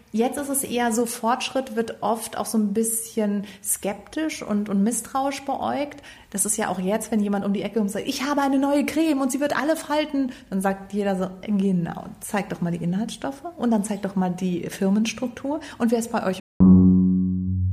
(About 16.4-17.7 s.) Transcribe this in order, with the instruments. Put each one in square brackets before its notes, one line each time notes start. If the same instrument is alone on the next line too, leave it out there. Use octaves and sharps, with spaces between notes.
[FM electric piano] F#2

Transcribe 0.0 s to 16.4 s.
Jetzt ist es eher so, Fortschritt wird oft auch so ein bisschen skeptisch und, und misstrauisch beäugt. Das ist ja auch jetzt, wenn jemand um die Ecke kommt und sagt, ich habe eine neue Creme und sie wird alle falten, dann sagt jeder so, genau, zeig doch mal die Inhaltsstoffe und dann zeig doch mal die Firmenstruktur und wer ist bei euch